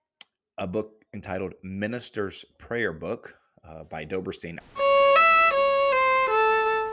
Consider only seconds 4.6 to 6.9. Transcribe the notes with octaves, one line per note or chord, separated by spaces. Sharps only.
C#5
E5
C#5
C5
A4